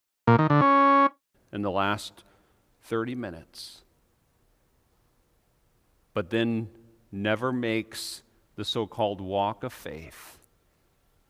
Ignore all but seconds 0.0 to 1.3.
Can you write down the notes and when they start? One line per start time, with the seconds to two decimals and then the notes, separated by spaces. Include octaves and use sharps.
0.27 A#2
0.39 D#3
0.50 D3
0.61 C#4